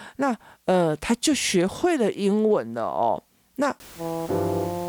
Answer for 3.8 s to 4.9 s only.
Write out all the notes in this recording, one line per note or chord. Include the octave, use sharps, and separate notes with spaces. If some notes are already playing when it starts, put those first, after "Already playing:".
E3
G2 E3 F3 G3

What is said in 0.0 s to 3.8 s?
那呃，他就学会了英文了哦。